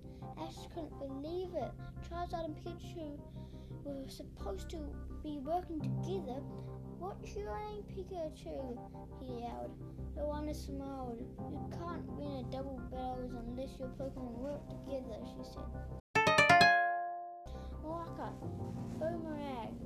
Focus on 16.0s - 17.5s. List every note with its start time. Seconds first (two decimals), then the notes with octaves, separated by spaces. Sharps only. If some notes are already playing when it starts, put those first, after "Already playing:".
16.15 A4
16.27 D#5
16.38 D5
16.49 F4
16.61 G#5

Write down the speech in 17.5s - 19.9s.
Moraka, boomerang.